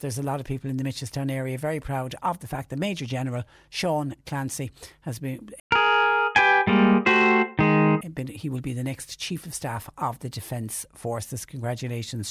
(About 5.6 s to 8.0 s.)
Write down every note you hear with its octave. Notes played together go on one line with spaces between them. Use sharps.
G#4 A#4
G4 B4 G5 G#5
G3 G#3 A#3
A3 F#4 G4 C5
D#3 G#3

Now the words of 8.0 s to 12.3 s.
been he will be the next Chief of Staff of the Defence Forces. Congratulations,